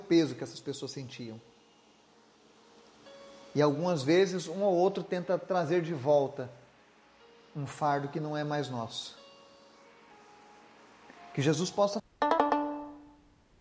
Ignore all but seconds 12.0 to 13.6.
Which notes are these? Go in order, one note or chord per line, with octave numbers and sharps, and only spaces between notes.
D4
E4
D4
D4